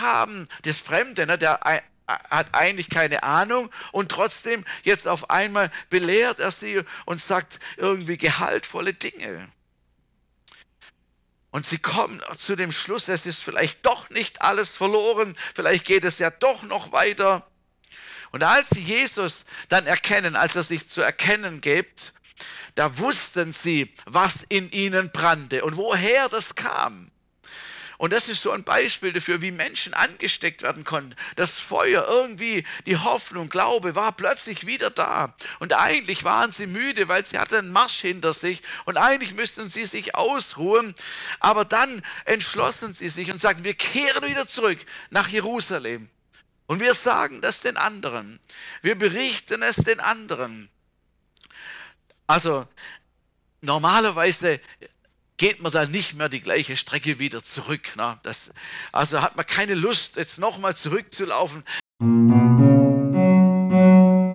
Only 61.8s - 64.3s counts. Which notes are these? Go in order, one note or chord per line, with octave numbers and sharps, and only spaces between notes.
A#2
B2
C#3
F#3
F#3